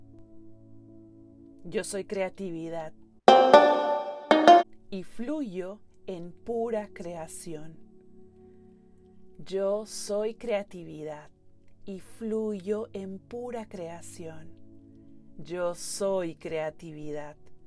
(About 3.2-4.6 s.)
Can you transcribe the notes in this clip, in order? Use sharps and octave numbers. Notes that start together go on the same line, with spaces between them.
C4
D4
D#4
F4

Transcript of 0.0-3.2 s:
Yo soy creatividad